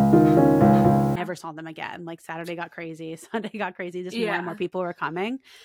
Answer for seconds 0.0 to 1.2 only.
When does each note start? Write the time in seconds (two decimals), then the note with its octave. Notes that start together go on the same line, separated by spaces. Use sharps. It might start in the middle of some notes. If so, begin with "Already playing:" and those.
Already playing: C#2
0.13 D#3 F4
0.37 D#3 C#4
0.61 C#2
0.85 C#2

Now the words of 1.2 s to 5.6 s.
never saw them again. Like Saturday got crazy, Sunday got crazy, just more and more people were coming